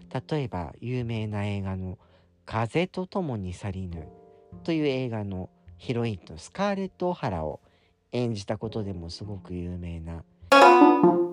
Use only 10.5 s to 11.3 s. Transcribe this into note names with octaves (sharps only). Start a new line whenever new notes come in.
C#4
B3 F4
D4
F3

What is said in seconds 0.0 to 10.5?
例えば有名な映画の風と共に去りぬという映画のヒロインのスカーレット・オハラを演じたことでもすごく有名な